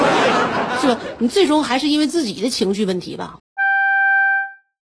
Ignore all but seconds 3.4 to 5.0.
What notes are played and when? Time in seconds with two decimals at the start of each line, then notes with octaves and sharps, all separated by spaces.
3.58 G5